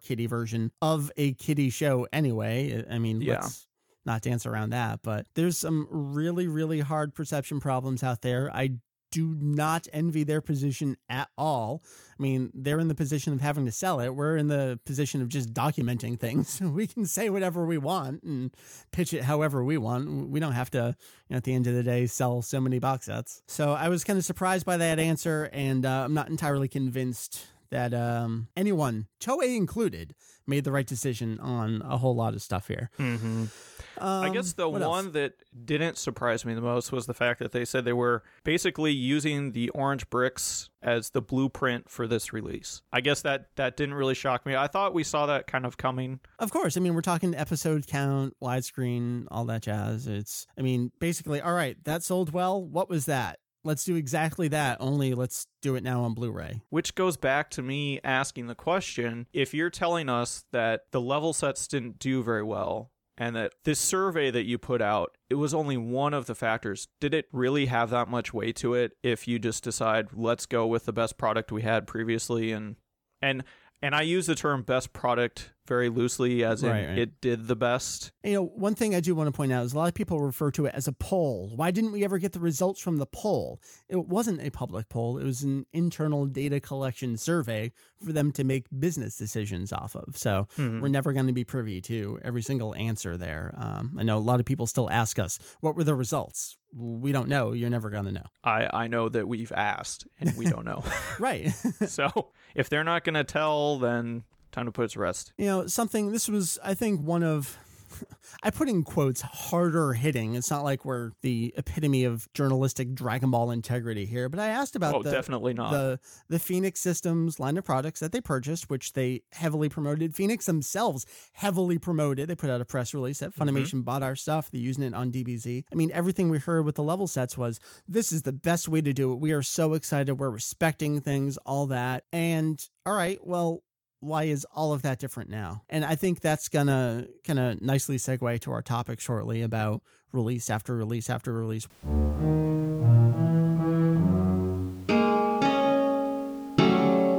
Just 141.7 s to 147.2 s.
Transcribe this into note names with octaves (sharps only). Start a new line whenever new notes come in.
D2
D#3
A#2
E3
E3
F#2
G#3 A#3
C#4 D#5
F#3 G3 A3 C#4